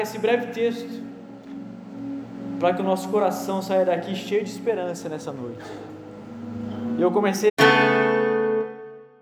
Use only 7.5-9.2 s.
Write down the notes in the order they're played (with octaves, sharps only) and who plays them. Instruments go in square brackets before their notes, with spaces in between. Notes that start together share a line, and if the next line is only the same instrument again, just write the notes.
[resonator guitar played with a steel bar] C#3 A3 B3 A4